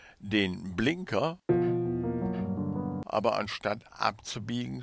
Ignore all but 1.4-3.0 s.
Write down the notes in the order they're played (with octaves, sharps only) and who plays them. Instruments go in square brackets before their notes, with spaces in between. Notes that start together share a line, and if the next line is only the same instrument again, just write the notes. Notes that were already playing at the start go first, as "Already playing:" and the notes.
[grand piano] B2 [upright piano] F3
[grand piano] B2
E2
A#3
F#3
G2
D3
B3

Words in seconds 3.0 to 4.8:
aber anstatt abzubiegen,